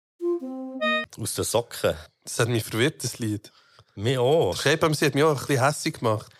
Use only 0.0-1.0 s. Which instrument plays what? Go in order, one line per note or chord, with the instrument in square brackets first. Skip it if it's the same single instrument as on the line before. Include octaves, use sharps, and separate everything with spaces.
[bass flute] F4
C4
[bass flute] A#3 [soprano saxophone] D#5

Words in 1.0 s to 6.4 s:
Aus den Socken. Das hat mich verwirrt, das Lied. Mir auch. Sie hat mich auch ein bisschen hässig gemacht.